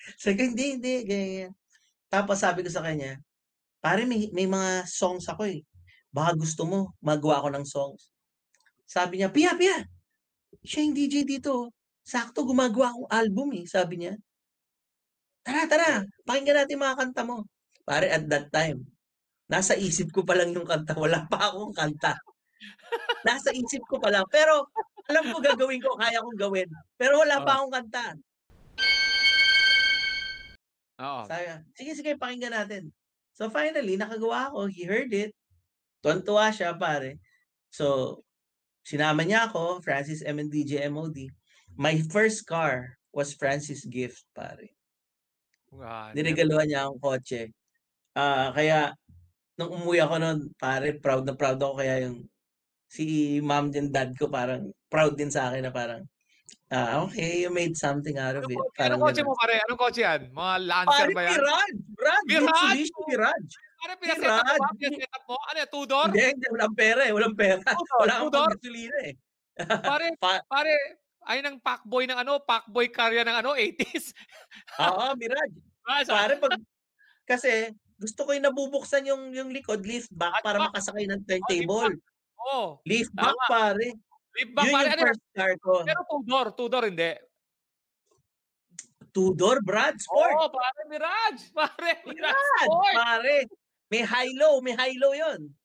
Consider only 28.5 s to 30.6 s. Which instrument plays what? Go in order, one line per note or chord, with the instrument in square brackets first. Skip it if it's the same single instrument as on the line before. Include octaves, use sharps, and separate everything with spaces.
[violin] G6 C#7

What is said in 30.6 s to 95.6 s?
Oo. Sabi sige, sige, pakinggan natin. So finally, nakagawa ako. He heard it. Tuwan-tuwa siya, pare. So, sinama niya ako, Francis M. and DJ MOD. My first car was Francis' gift, pare. Ah, Niregaluhan niya akong kotse. Ah, kaya, nung umuwi ako noon, pare, proud na proud ako. Kaya yung si mom and dad ko parang proud din sa akin na parang ah, okay, you made something out of it. Parang anong kotse mo pare? Anong kotse yan? Mga Lancer Pare, ba yan? Mirage! Mirage! Mirage! Mirage! Pare, pinaset up mo? Mirage! Pinaset up mo? Ano? Two-door? Hindi, hindi. Walang pera eh. Walang pera. Two-door? Wala akong pagkasulina eh. Pare, Pa- pare, ay ng packboy ng ano, packboy carrier ng ano, 80s. Oo, Mirage. Ah, Pare, pag... Kasi, gusto ko yung nabubuksan yung yung likod, lift back At para back. makasakay ng turntable. Oh, Lift back, Tama. pare. lift back, Yun pare. yung Ano, first car ko. pero two-door, two-door hindi. Two-door, Brad, sport. Oo, pare, Mirage. Pare, Mirage Brad, Sport. pare. May high-low, may high-low yun.